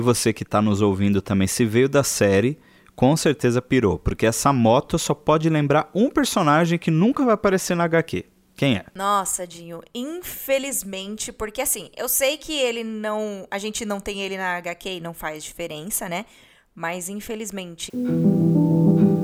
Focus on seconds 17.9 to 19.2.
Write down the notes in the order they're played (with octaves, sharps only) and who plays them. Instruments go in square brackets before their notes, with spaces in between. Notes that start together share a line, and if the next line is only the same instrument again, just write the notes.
[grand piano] B3
E3
G3
E3
D4
E3
G3
G3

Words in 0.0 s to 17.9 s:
você que está nos ouvindo também, se veio da série, com certeza pirou. Porque essa moto só pode lembrar um personagem que nunca vai aparecer na HQ. Quem é? Nossa, Dinho, infelizmente, porque assim, eu sei que ele não. A gente não tem ele na HQ e não faz diferença, né? mas infelizmente